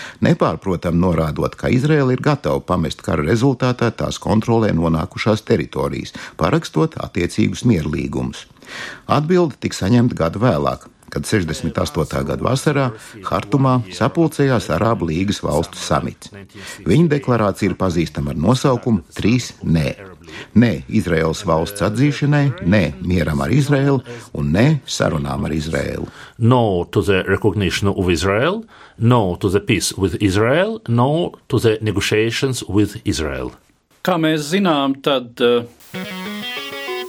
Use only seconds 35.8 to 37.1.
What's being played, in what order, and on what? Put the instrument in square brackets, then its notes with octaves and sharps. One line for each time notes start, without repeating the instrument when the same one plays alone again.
[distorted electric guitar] F#3 [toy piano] B4
[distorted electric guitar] G#3
F#3
[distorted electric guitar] G#3 [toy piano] G#4
[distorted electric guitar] B3
[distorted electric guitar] C#4 [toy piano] G#4
[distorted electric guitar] C#4 [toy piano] G#4
[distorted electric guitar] B3 [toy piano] F#4